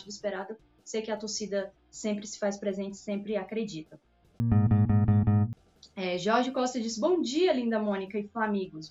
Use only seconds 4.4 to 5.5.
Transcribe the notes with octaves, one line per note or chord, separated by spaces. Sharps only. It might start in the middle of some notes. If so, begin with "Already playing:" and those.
Already playing: A#2 A#3
G#2
G#2
G#2
G#2
G#2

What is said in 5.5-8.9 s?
É, Jorge Costa diz: Bom dia, linda Mônica e Flamigos.